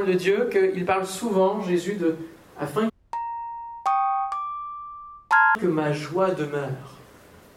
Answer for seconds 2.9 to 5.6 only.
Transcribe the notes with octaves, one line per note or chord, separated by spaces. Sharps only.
A#5
G5 C#6 D#6
D6
A5 A#5 C6 F6 G#6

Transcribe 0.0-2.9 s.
de Dieu qu'il parle souvent, Jésus, de afin